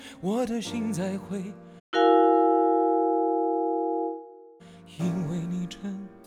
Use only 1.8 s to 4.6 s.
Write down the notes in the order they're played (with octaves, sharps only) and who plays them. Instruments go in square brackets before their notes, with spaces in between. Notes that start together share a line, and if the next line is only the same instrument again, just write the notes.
[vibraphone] E4 F#4 A#4 F5 G#5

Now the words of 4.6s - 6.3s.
因为你成